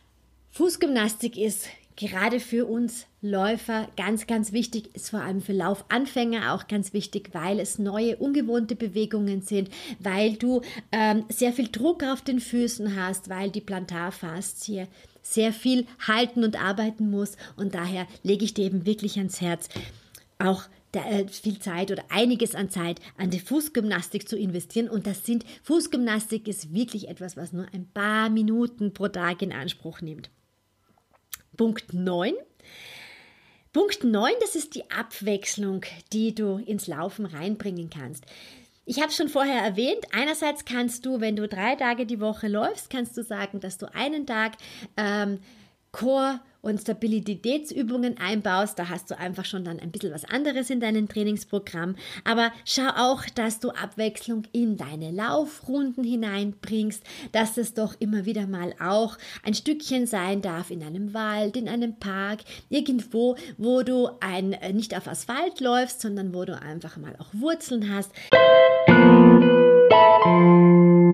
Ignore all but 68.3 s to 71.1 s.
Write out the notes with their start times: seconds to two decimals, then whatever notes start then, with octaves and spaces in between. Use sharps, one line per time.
68.33 C5 E5 C6
68.88 F3 A#3 B3 F#6
69.42 B4
69.91 A4 E5 A5 B5
70.22 F3 C6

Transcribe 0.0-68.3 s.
Fußgymnastik ist gerade für uns Läufer ganz, ganz wichtig, ist vor allem für Laufanfänger auch ganz wichtig, weil es neue, ungewohnte Bewegungen sind, weil du ähm, sehr viel Druck auf den Füßen hast, weil die Plantarfaszie sehr viel halten und arbeiten muss und daher lege ich dir eben wirklich ans Herz, auch äh, viel Zeit oder einiges an Zeit an die Fußgymnastik zu investieren. Und das sind, Fußgymnastik ist wirklich etwas, was nur ein paar Minuten pro Tag in Anspruch nimmt. Punkt 9. Punkt 9, das ist die Abwechslung, die du ins Laufen reinbringen kannst. Ich habe schon vorher erwähnt, einerseits kannst du, wenn du drei Tage die Woche läufst, kannst du sagen, dass du einen Tag ähm, Core und Stabilitätsübungen einbaust, da hast du einfach schon dann ein bisschen was anderes in deinem Trainingsprogramm. Aber schau auch, dass du Abwechslung in deine Laufrunden hineinbringst, dass es doch immer wieder mal auch ein Stückchen sein darf in einem Wald, in einem Park, irgendwo, wo du ein, äh, nicht auf Asphalt läufst, sondern wo du einfach mal auch Wurzeln hast.